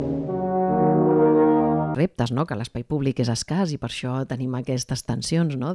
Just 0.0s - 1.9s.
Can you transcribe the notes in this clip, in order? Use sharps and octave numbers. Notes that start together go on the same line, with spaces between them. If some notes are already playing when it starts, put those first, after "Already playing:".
Already playing: D#2 C#3
F#3 F#4
D#2 D#3 A#3
A#3 A#4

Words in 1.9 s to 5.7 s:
reptes, no? que l'espai públic és escàs i per això tenim aquestes tensions no?